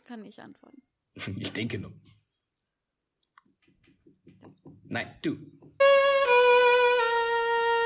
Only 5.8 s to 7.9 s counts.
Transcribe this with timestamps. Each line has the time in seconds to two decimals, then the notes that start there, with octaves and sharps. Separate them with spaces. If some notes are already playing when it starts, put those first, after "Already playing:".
Already playing: C#5
6.27 B4
6.99 A#4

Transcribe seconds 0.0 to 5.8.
kann ich antworten. Ich denke nur. Nein, du.